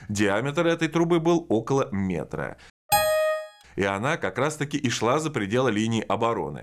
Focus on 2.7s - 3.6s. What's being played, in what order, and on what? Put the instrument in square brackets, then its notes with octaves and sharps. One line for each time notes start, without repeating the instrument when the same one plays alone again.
[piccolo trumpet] D#5 [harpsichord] G#5